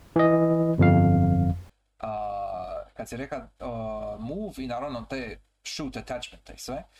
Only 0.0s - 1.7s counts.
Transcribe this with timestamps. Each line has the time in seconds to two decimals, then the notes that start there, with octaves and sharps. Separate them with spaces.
0.16 E3 D#5
0.78 G1 F2 F5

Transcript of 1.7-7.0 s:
a, kad si reka a, Move i naravno te shoot attachmente i sve,